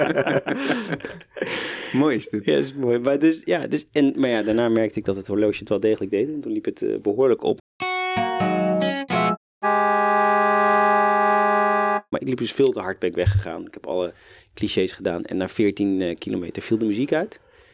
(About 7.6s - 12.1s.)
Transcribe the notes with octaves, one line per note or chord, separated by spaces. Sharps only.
F#4
A#3
D#2 F#3 G#3
C#4
F3 G#3 B3 F#4 E5
G#3 G4 G#5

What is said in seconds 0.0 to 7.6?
Mooi is dit. ja, is mooi. Maar, dus, ja, dus, en, maar ja, daarna merkte ik dat het horloge het wel degelijk deed. En toen liep het eh, behoorlijk op.